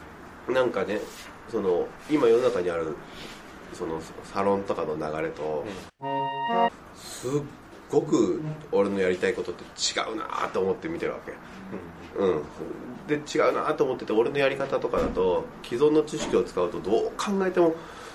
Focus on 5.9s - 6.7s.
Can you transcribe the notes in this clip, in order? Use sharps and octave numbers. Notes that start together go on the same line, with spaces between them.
C#3 A#5
F#3 A#3